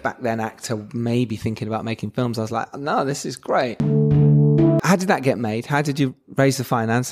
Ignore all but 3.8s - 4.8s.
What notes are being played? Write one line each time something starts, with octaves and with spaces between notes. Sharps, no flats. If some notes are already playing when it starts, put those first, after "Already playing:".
Already playing: D3 A3
D3 A3
E4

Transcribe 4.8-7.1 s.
How did that get made? How did you raise the finance?